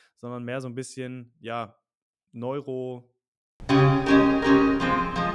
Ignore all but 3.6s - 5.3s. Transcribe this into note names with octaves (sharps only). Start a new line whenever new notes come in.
C#3 G#3 C#4 G4
G#3 C#4 G4 A#4
G#3 C#4 G4 A#4
F3 G#3 C4
F3 G#3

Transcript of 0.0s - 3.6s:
sondern mehr so ein bisschen, ja, Neuro,